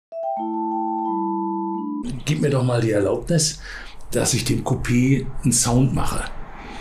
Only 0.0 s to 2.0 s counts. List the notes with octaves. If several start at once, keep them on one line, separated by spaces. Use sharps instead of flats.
E5
G5
A3 E4 A5
A5
G5
A5
A5
G3 E4 B5
A3 D4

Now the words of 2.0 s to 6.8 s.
gib mir doch mal die Erlaubnis, dass ich dem Coupé einen Sound mache.